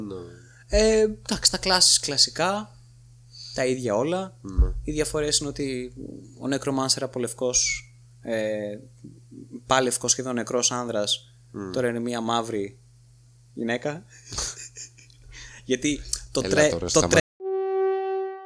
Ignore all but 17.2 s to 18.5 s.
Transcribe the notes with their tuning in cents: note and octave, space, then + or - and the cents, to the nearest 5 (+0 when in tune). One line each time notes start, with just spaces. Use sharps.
G4 -40